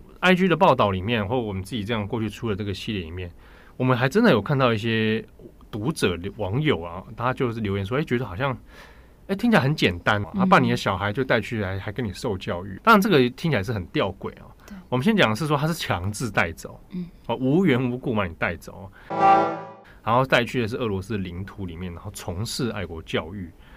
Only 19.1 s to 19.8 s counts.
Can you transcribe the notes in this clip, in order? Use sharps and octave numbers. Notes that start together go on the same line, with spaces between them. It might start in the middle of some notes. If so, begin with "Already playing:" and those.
Already playing: A2 E3 G3
G4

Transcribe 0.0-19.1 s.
IG 的报道里面，或我们自己这样过去出的这个系列里面，我们还真的有看到一些读者网友啊，他就是留言说，诶，觉得好像，诶，听起来很简单，他把你的小孩就带去来，还跟你受教育。当然，这个听起来是很吊诡啊。对我们先讲的是说，他是强制带走，嗯，哦，无缘无故把你带走，